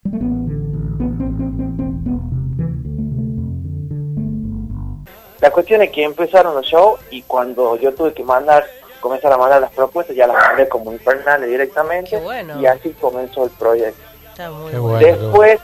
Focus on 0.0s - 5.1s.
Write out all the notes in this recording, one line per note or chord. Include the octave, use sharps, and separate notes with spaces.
G3
A3
A1 B3
D3
A1
A1 B3
C4
A1
C4
A1
C4
E1 C4
E1 B3
C3
D2 E3
D2
A3
C3
A3
F2
D3
D3
G1 A3
G1
G1